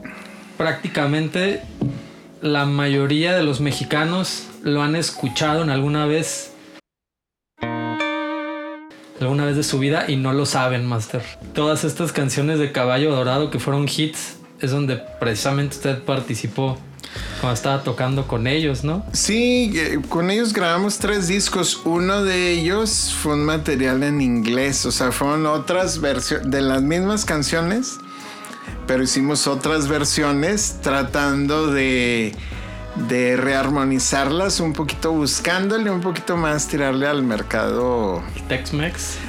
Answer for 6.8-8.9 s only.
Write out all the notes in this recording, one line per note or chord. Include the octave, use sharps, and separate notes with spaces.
A#2 D#4
D5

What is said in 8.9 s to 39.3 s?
alguna vez de su vida y no lo saben, Master. Todas estas canciones de Caballo Dorado que fueron hits es donde precisamente usted participó cuando estaba tocando con ellos, ¿no? Sí, eh, con ellos grabamos tres discos. Uno de ellos fue un material en inglés, o sea, fueron otras versiones de las mismas canciones, pero hicimos otras versiones tratando de, de rearmonizarlas un poquito, buscándole un poquito más, tirarle al mercado, Tex-Mex.